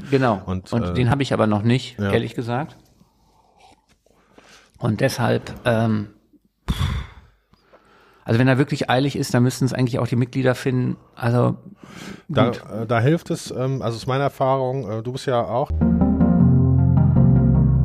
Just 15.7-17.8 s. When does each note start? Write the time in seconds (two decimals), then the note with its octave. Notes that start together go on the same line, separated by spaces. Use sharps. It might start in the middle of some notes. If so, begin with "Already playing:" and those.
Already playing: D#2
15.81 F3 A#3
16.01 G3 C4
16.20 F3 A#3
16.39 F2 C3
16.78 F3
16.97 D#3 G3
17.16 C2 C3 F3 A#3
17.36 F3 A#3
17.55 D#3 G3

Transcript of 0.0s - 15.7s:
Genau. Und, Und, äh, den habe ich aber noch nicht, ja. ehrlich gesagt. Und deshalb, ähm, also wenn er wirklich eilig ist, dann müssten es eigentlich auch die Mitglieder finden. Also Da, äh, da hilft es, ähm, also aus meiner Erfahrung, äh, du bist ja auch